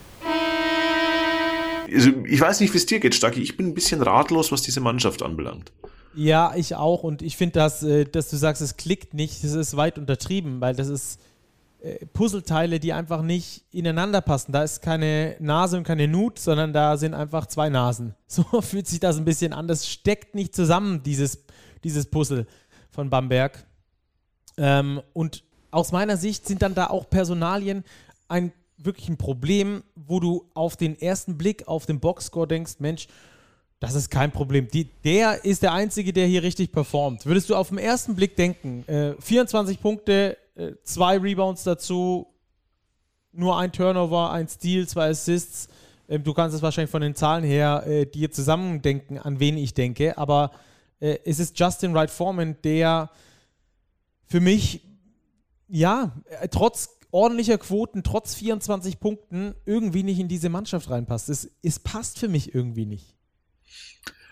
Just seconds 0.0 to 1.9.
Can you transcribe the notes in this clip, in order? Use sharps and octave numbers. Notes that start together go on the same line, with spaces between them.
D#4 E4